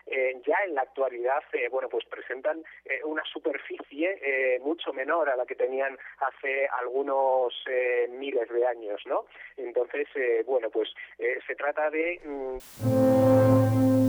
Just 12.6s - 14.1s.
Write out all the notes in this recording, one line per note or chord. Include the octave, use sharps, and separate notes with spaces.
A2 C4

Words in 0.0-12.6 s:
eh, ya en la actualidad, eh, bueno, pues presentan eh, una superficie eh, mucho menor a la que tenían hace algunos miles de años, ¿no? Entonces, bueno, pues se trata de, mm,